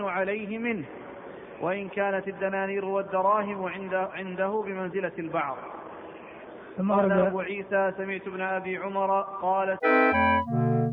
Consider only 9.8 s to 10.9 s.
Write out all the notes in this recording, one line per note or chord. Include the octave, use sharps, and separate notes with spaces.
C4 D#4 A4 B4 E5 G5
F2 A3 C#5 G5 B5
B2 D3 A#3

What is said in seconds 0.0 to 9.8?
عليه منه وإن كانت الدنانير والدراهم عنده بمنزلة البعض. قال أبو عيسى سمعت ابن أبي عمر قال